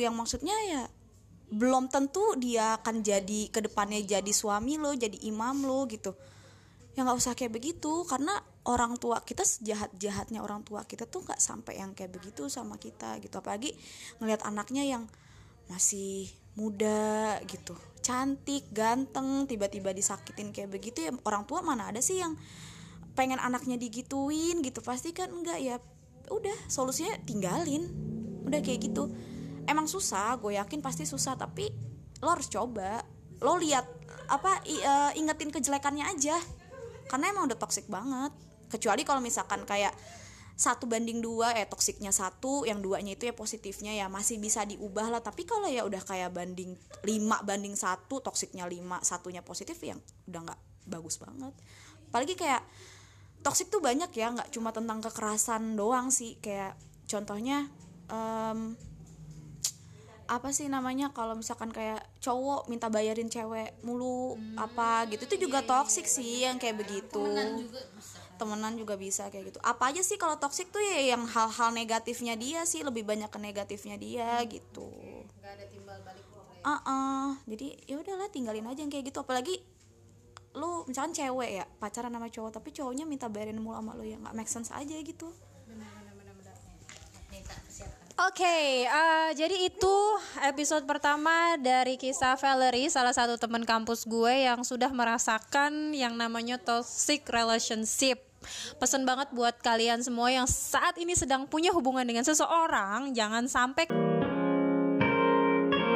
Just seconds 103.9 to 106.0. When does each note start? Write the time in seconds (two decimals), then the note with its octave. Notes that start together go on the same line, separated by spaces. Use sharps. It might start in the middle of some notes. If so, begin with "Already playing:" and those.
Already playing: E3 G3 A#3 B4 C#5
104.22 F3 G#3 C#4
105.00 F3 G#3 C#4 A#4 C5
105.72 C#5
105.79 F3 A#3 C#4 A#4 C5